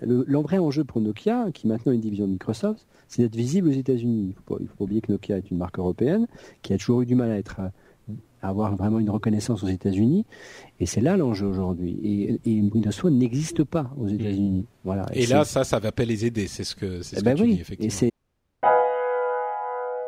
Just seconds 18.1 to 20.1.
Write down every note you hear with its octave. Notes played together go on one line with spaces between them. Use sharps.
B4 D#5 F5 F#5 G#5